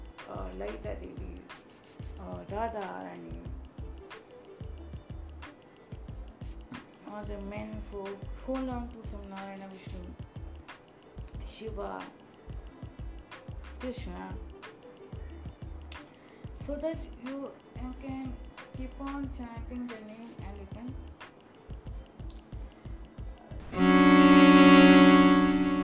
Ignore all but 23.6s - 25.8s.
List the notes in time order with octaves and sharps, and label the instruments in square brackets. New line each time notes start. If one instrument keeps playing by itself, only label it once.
[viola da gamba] F#3 C#4 D4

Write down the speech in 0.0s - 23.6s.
Lalita Devi, uh, Radha Rani, or the men folk, hold on to some Narayana Vishnu. Shiva, Krishna, so that you, you can keep on chanting the name and you can